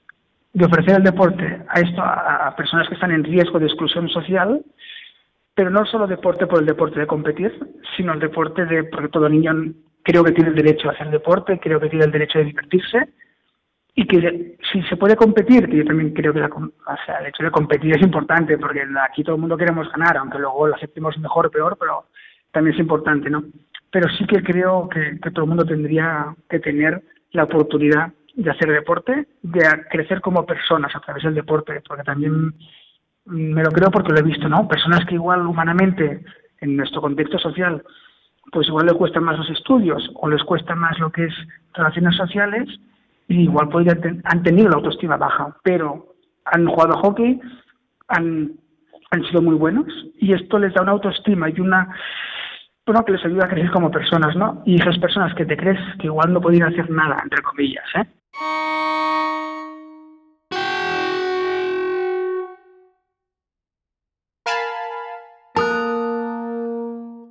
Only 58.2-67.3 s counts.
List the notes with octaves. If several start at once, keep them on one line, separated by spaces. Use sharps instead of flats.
D#4 C#6
F#4 G5
A#4 F5 G#5 A5 B5
A#3 A#4 A5 D#6 F#6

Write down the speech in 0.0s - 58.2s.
de ofrecer el deporte a esto a, personas que están en riesgo de exclusión social, pero no solo deporte por el deporte de competir, sino el deporte de, porque todo niño creo que tiene el derecho a hacer deporte, creo que tiene el derecho de divertirse, y que si se puede competir, que yo también creo que el hecho de competir es importante, porque aquí todo el mundo queremos ganar, aunque luego lo aceptemos mejor o peor, pero también es importante, ¿no? Pero sí que creo que, todo el mundo tendría que tener la oportunidad de hacer deporte, de crecer como personas a través del deporte, porque también me lo creo porque lo he visto, ¿no? Personas que igual humanamente, en nuestro contexto social, pues igual les cuestan más los estudios o les cuesta más lo que es relaciones sociales, igual podrían han tenido la autoestima baja, pero han jugado hockey, han, han sido muy buenos y esto les da una autoestima y una bueno que les ayuda a crecer como personas, ¿no? Y esas personas que te crees que igual no podían hacer nada, entre comillas, ¿eh?